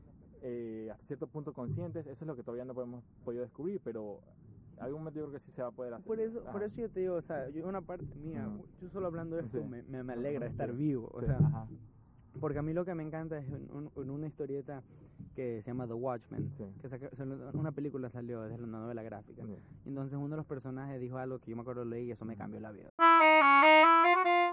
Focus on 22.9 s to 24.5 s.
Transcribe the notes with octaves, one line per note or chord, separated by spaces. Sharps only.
E4
D#4
C#4
D#4
E4
F4
F#4
F4